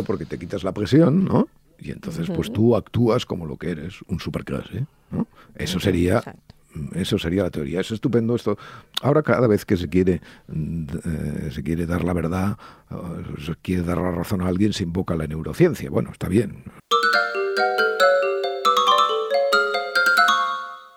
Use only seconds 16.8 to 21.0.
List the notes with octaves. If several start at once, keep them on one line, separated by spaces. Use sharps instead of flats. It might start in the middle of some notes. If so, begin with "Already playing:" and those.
A#4 D6 E6
E6 F#6
D5 F5 F6 G6
G4
B4 D#5 F#5 F6 G6
A4 F6 G6
C#5 F5 E6 F#6
G4
C5 F5
B4 D6 E6
C#6 D#6
D5 G5 C6 D6
D6 E6
A4
C#5 F5
G#4 D#6 F6
C5 F5
C5 F6 G6
F6 G6
F5 E6 F#6
C#6 D#6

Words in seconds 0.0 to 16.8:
porque te quitas la presión, ¿no? Y entonces, pues tú actúas como lo que eres, un superclase, ¿no? Eso sería Eso sería la teoría. Es estupendo esto. Ahora cada vez que se quiere mm, eh, se quiere dar la verdad, se quiere dar la razón a alguien, se invoca la neurociencia. Bueno, está bien.